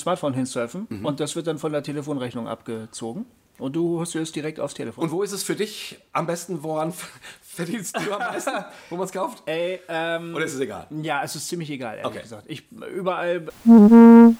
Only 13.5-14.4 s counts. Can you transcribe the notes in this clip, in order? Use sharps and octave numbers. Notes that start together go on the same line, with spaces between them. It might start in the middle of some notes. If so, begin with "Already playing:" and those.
A#3
G#3
A#3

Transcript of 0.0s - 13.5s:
Smartphone hinsurfen und das wird dann von der Telefonrechnung abgezogen. Und du hast es direkt aufs Telefon. Und wo ist es für dich am besten, woran verdienst du am meisten, wo man es kauft? Ey, ähm, Oder ist es egal? ja, es ist ziemlich egal, ehrlich Okay. gesagt. Ich, überall